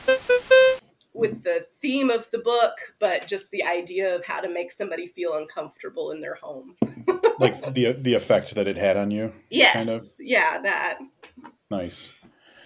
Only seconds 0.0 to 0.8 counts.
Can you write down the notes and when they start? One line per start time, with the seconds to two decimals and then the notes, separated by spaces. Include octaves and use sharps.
0.08 C5
0.29 B4
0.51 C5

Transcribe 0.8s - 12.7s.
with the theme of the book, but just the idea of how to make somebody feel uncomfortable in their home. like the the effect that it had on you. Yes. Kind of? Yeah, that. Nice.